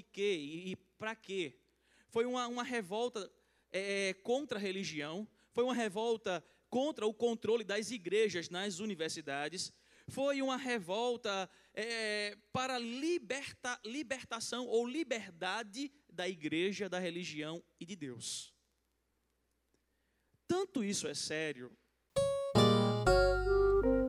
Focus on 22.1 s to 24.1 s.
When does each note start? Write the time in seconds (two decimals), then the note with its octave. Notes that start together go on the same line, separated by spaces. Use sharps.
22.16 C#5
22.55 A#2 G3 G#3 A#3 D5
23.07 G1 F#4 C#5 F6
23.45 G4
23.83 C4 A#4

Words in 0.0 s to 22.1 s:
quê? E, e para quê? Foi uma, uma revolta é, contra a religião, foi uma revolta contra o controle das igrejas nas universidades, foi uma revolta é, para liberta, libertação ou liberdade da igreja, da religião e de Deus. Tanto isso é sério,